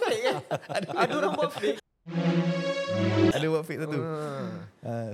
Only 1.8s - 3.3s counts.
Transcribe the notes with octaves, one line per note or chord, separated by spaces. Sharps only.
E3 F3 C#4
C#5
G#2 F#3 E4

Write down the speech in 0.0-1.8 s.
fake kan? Ada orang buat fake.